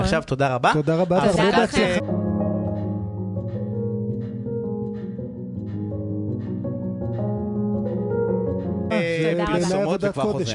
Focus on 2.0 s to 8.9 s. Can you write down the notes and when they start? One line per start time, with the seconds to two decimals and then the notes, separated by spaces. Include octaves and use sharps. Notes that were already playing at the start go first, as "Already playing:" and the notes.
Already playing: G#2 C#5
2.08 F3 G#3 D#5
2.27 G#2
2.40 D#5
2.45 F3 G#3
2.53 C#5
2.63 G#2 D#5
2.81 F#3
3.00 G#2
3.17 F#3
3.36 A#2 C#5
3.54 G#3 B4
3.73 A#2 A#4
3.90 G#3
4.09 B2
4.27 G#3
4.46 B2 A#4
4.64 G#3
4.81 B2
5.00 F#3
5.18 B2 B4
5.36 F#3
5.55 G#2
5.73 D#3 G#3
5.91 G#2 C#5
6.10 D#3 G#3
6.28 B2
6.47 F#3
6.64 B2 C#5
6.82 F#3
7.01 A#2 C#5
7.18 G#3 D#5
7.37 A#2
7.56 G#3
7.74 A#2 C#5
7.85 B4
7.92 F#3
7.97 G#4
8.10 A#2 A#4
8.28 F#3 B4
8.46 F#2 C#5
8.64 F3 G#3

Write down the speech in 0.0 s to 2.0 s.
עכשיו, תודה רבה. תודה רבה, תודה הרבה לכם. בהצלחה.